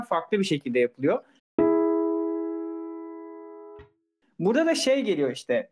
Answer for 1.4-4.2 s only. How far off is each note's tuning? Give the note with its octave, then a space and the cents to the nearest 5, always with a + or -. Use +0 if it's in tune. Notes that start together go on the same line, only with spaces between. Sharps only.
E4 +0 G#4 +0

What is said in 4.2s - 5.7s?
Burada da şey geliyor işte.